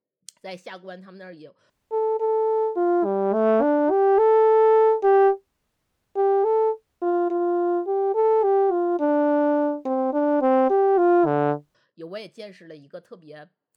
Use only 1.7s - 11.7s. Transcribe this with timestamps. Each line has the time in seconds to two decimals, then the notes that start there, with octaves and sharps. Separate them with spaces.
1.92 A4
2.20 A4
2.76 F4
3.05 G3
3.33 A3
3.62 D4
3.91 G4
4.19 A4
5.03 G4
6.16 G4
6.45 A4
7.02 F4
7.30 F4
7.87 G4
8.15 A4
8.43 G4
8.72 F4
9.00 D4
9.85 C4
10.13 D4
10.42 C4
10.70 G4
10.98 F4
11.26 D3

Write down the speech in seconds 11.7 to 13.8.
也我也见识了一个特别